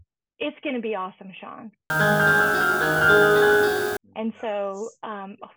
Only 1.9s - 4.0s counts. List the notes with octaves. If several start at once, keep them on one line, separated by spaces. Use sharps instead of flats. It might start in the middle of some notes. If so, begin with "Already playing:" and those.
Already playing: D#3 E6 F6 G6
G#3 F#6 G#6
F6 G6
C#4
E6 F#6
F#4
F6 G6
D#3 F#6 G#6
F#6
F6 G6
G#3
F#6 G#6
C#4
F#6 G#6
F#4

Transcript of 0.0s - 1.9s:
It's going to be awesome, Sean.